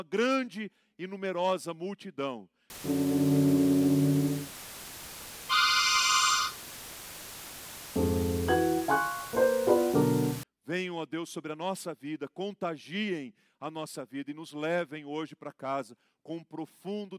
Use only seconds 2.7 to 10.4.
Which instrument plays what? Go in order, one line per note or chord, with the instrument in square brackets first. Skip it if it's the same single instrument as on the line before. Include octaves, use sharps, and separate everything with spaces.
[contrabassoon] F#2 [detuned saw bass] D3
[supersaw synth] C6 D6 D#6 F6 F#6
[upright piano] F2 G#2
E3 F#4 B4 G#6 F#7
F5 G#5 C6 C#6 F#6
A#3 B4 C5
B3 F4 B4 D5 B5
B2 D3 F#3 F#4 A#4 D6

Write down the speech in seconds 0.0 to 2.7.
grande e numerosa multidão